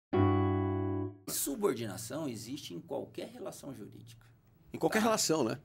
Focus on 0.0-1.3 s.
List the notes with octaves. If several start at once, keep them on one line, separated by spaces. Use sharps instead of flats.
G2 E4 F#4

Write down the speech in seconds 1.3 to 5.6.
E subordinação existe em qualquer relação jurídica. Em qualquer relação, né?